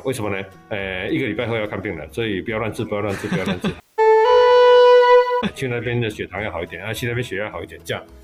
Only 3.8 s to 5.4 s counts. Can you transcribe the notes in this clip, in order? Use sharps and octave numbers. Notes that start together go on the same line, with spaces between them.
A4
B4